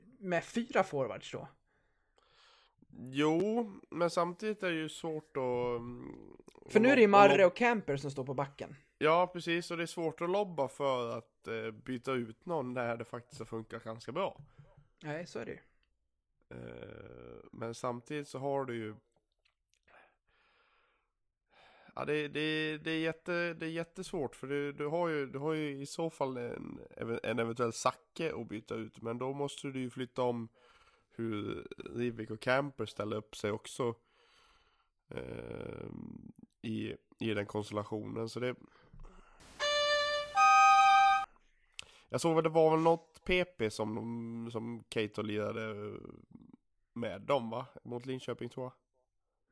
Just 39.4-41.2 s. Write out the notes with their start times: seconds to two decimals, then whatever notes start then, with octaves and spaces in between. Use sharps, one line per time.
39.60 D5
40.37 G5 D#6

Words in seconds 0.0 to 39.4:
med fyra forwards då? Jo, men samtidigt är det ju svårt att... mm, För nu är det ju Marre och Camper som står på backen. Ja, precis. Och det är svårt att lobba för att eh, byta ut någon där det faktiskt har funkat ganska bra. Nej, så är det ju. Eh, men samtidigt så har du ju... Ja, det, det, det, är, jätte, det är jättesvårt för du, du, har ju, du har ju i så fall en, en eventuell Zacke att byta ut. Men då måste du ju flytta om hur Rivik och Camper ställer upp sig också. eh, i, I den konstellationen. Så det...